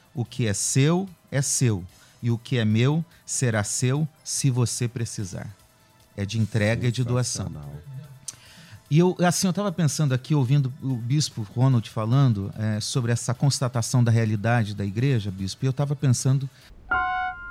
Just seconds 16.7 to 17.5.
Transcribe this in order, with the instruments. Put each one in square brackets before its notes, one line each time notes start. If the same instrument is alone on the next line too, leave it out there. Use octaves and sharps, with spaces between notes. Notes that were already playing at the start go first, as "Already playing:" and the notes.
[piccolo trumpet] F#5 [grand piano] C6 F6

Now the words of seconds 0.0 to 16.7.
O que é seu é seu e o que é meu será seu se você precisar. É de entrega e de doação. E eu, assim, eu estava pensando aqui, ouvindo o bispo Ronald falando é, sobre essa constatação da realidade da igreja, bispo, e eu estava pensando